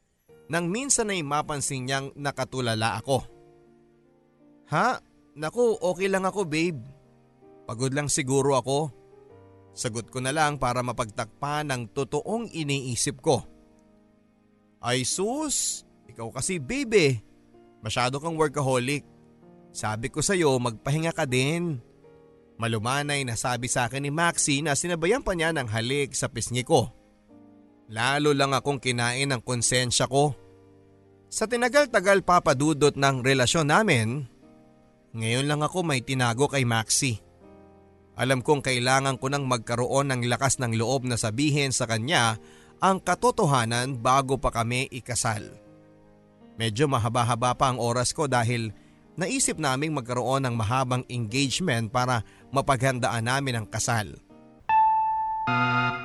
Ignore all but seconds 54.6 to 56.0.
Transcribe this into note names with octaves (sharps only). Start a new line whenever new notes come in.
A5
B2 F5 D#6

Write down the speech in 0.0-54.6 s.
Nang minsan ay mapansin niyang nakatulala ako. Ha? Naku, okay lang ako babe. Pagod lang siguro ako. Sagot ko na lang para mapagtakpan ng totoong iniisip ko. Ay sus, ikaw kasi babe Masyado kang workaholic. Sabi ko sa'yo magpahinga ka din. Malumanay na sabi sa akin ni Maxi na sinabayan pa niya ng halik sa pisngi ko. Lalo lang akong kinain ng konsensya ko. Sa tinagal-tagal papadudot ng relasyon namin, ngayon lang ako may tinago kay Maxi. Alam kong kailangan ko nang magkaroon ng lakas ng loob na sabihin sa kanya ang katotohanan bago pa kami ikasal. Medyo mahaba-haba pa ang oras ko dahil naisip naming magkaroon ng mahabang engagement para mapaghandaan namin ang kasal.